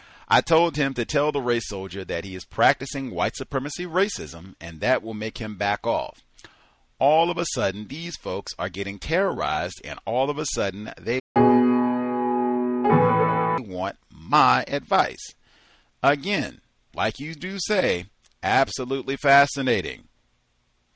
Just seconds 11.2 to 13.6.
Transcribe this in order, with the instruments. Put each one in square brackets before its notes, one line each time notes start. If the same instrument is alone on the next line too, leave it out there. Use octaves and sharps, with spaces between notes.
[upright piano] B2 G#4
G#4
A2 E3 A4
B4
A4
B4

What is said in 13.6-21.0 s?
want my advice. Again, like you do say, absolutely fascinating